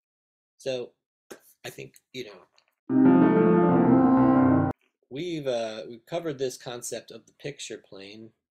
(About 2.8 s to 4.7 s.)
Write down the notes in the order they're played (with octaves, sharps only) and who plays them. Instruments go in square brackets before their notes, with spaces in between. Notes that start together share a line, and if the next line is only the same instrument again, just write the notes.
[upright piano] C3 [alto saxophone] D#4
[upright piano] F3
[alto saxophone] D#4
[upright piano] A3
F3
F3
[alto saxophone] D4
[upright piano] C2 [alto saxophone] C4
[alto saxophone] A#3
[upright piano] C2 [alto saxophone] C4
[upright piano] C2
C2
G2
D#3